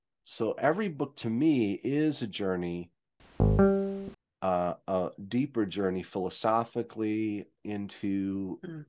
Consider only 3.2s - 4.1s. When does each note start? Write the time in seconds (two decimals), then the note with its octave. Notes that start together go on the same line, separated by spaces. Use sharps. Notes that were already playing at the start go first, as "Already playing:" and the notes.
3.40 G#1
3.59 G3